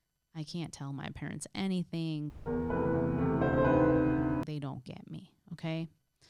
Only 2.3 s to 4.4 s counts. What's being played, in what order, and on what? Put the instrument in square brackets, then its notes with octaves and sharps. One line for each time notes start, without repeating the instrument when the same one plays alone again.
[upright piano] E2 A#4
C3 E3 A3 B4
E2
C3 E3 A3
D2 C5
C5
C3 D#3 B4